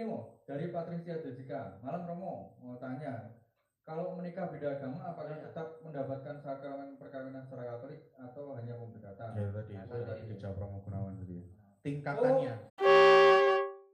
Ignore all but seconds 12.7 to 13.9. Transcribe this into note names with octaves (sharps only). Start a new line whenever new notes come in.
G4 C#5